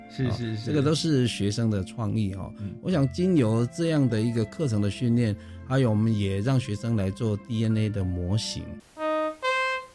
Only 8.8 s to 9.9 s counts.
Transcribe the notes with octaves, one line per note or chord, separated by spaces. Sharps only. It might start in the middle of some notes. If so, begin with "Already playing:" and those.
D#4
C5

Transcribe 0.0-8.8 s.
是是是，这个都是学生的创意哦。我想经由这样的一个课程的训练。还有，我们也让学生来做 DNA 的模型，